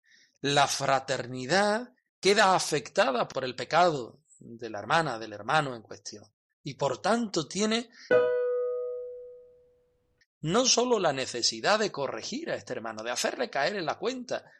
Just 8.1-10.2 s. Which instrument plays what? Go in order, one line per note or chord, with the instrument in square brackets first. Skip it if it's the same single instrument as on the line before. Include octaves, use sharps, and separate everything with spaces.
[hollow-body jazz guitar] B4 D#5